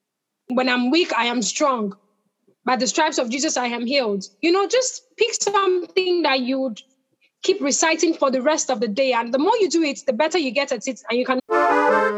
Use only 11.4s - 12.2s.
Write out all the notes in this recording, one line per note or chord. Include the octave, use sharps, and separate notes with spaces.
D4 F4 A4
D4 G#4 B4
G#3 A4 C5